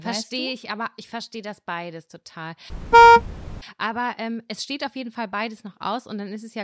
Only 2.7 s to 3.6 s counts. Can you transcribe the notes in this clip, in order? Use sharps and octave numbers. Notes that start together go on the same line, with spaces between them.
A#4